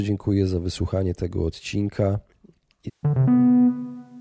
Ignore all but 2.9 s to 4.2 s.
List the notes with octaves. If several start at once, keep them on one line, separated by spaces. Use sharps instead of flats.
D3
C3
B3